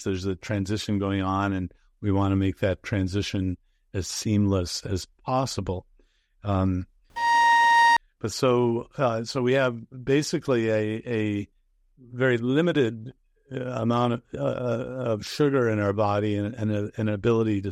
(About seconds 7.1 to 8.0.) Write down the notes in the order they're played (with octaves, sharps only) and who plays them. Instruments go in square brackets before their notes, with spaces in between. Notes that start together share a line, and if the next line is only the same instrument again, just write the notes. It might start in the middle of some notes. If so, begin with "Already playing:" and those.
[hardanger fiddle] A#5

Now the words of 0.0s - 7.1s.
There's a transition going on, and we want to make that transition as seamless as possible. Um,